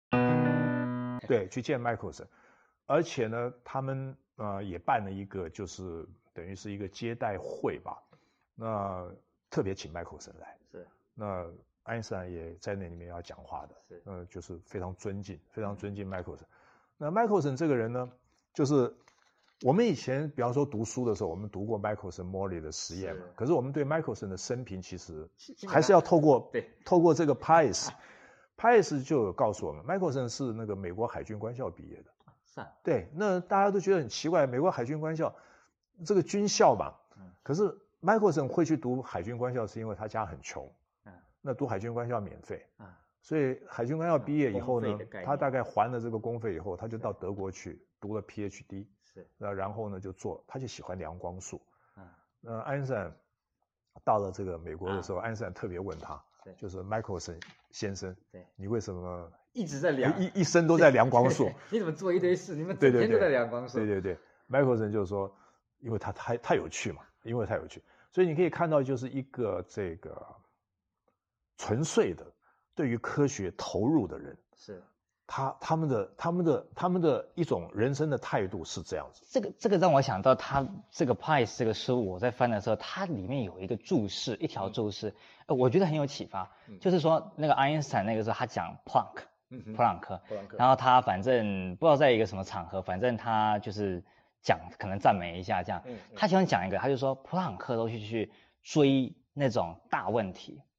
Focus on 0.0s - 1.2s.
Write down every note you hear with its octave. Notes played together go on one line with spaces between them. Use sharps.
B2 B3
D#3
D4